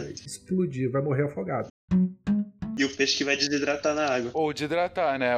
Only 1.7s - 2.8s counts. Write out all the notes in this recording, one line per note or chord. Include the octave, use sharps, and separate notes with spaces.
F#3
G#3
A3